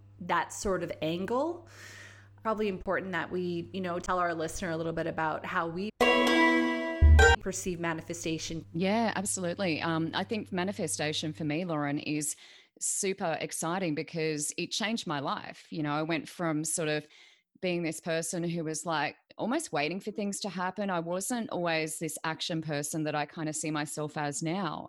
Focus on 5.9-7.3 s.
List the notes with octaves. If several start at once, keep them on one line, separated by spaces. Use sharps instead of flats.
B3 E4 C#5
E4
D#2
A#4 G5